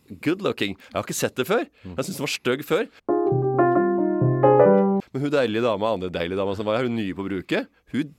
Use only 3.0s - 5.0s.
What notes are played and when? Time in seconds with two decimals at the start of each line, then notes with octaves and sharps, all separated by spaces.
3.09 D#4 F4 G#4
3.26 G4
3.31 C3
3.42 G4
3.54 C4
3.59 F4
3.75 G3 F4
3.98 D#4
4.21 C3
4.43 D4 G#4 C5
4.59 B4 D5
4.65 G3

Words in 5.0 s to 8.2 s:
Men hun deilige dama, andre deilige dama som var her, hun nye på bruket, hun